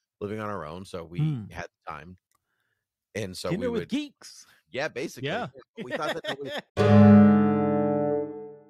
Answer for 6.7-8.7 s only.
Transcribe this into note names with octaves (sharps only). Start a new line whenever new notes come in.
G#2 D3 G#3